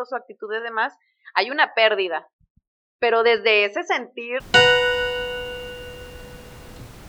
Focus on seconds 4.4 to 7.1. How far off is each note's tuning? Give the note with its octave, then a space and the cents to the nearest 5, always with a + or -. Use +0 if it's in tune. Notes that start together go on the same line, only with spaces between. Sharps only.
B4 +0 F#5 -5 A#5 +0